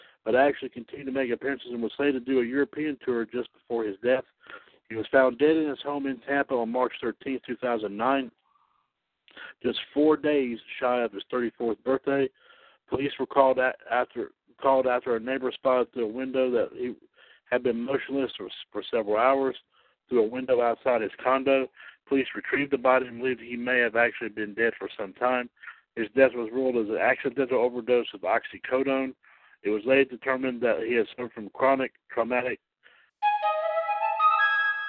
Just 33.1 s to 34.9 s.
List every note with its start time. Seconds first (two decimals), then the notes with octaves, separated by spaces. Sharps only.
33.22 G#5
33.42 D#5
33.62 E5
33.74 E5
33.87 G#5
34.00 A5
34.19 D#6
34.30 E6
34.39 G#6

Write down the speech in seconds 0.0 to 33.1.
but actually continued to make appearances and was slated to do a European tour just before his death. He was found dead in his home in Tampa on March 13, 2009, just four days shy of his 34th birthday. Police were called after called after a neighbor spotted through a window that he had been motionless for, for several hours through a window outside his condo. Police retrieved the body and believed he may have actually been dead for some time. His death was ruled as an accidental overdose of oxycodone. It was later determined that he had suffered from chronic traumatic,